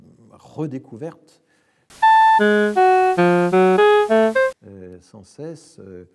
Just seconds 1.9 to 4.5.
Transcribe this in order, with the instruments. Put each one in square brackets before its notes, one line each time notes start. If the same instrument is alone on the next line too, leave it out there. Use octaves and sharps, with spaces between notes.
[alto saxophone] A5
G#3
F#4
F3
F#3
G#4
A3
C5